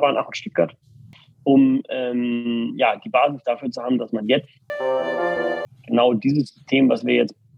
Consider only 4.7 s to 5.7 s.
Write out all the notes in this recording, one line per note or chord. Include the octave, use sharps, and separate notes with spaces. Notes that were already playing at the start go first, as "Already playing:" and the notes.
Already playing: D5
C3
E2
F3
E2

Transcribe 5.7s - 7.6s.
genau dieses System, was wir jetzt